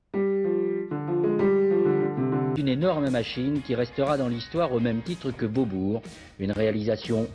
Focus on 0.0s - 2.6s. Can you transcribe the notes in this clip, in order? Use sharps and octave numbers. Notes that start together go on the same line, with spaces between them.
G3
F3
D3
F3
G#3
G3
F3
D3
D3
C3
D3